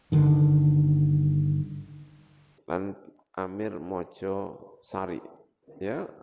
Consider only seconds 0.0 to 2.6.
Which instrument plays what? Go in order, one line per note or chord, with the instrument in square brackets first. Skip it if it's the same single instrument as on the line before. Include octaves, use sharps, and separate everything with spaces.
[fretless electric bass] G1 C#2 D3 D#3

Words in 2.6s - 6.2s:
Lan Amir Mojosari. Ya